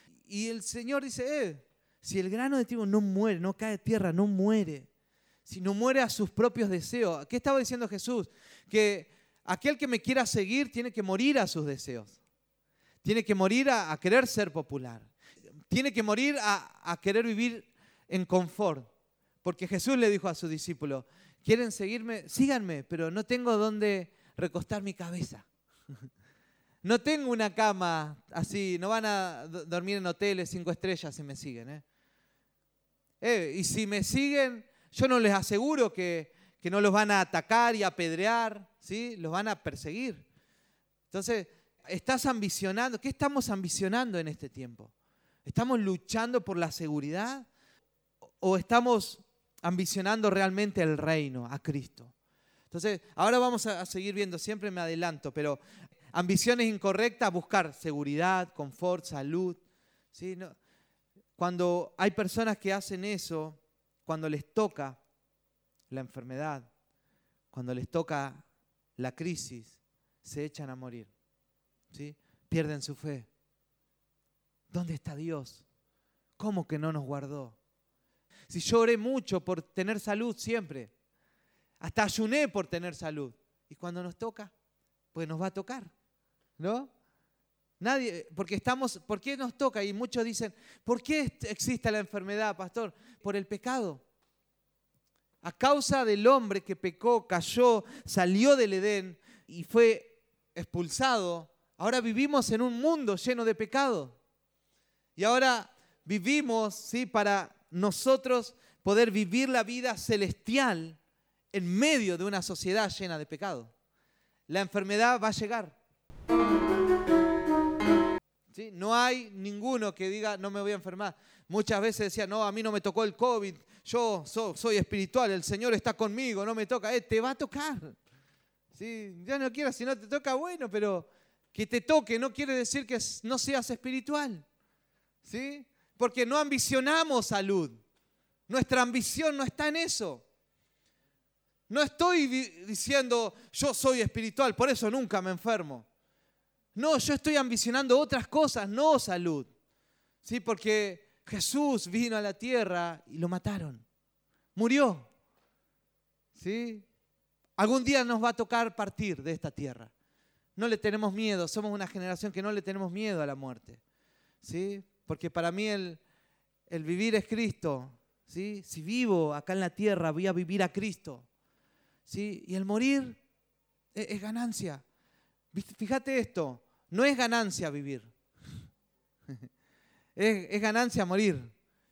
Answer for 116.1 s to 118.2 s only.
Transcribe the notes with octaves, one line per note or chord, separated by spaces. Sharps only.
A#3 E4
G#3
F#3 E4
G#3
F#4
F#4
F#3 E4
D#4
G#3
F#3 E4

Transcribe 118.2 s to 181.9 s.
¿sí? No hay ninguno que diga, no me voy a enfermar. Muchas veces decía, no, a mí no me tocó el COVID, yo soy, espiritual, el Señor está conmigo, no me toca. Eh, te va a tocar. ¿sí? Ya no quiero, si no te toca, bueno, pero que te toque no quiere decir que no seas espiritual. ¿Sí? Porque no ambicionamos salud. Nuestra ambición no está en eso. No estoy diciendo yo soy espiritual, por eso nunca me enfermo. No, yo estoy ambicionando otras cosas, no salud. ¿Sí? Porque Jesús vino a la tierra y lo mataron. Murió. ¿Sí? Algún día nos va a tocar partir de esta tierra. No le tenemos miedo, somos una generación que no le tenemos miedo a la muerte. ¿sí? Porque para mí el, vivir es Cristo. ¿sí? Si vivo acá en la tierra, voy a vivir a Cristo. ¿sí? Y el morir es, ganancia. Fíjate esto, no es ganancia vivir. es, es ganancia morir.